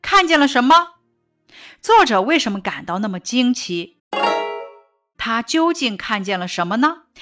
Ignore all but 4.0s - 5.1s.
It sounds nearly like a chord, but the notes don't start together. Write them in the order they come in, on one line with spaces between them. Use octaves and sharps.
G#4 C#5 F5 A#4 E5